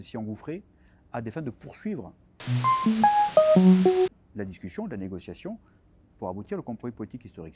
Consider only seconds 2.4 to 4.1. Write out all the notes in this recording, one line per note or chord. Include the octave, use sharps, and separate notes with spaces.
B2
C6
A3
G#5
D#5
F#3
F#4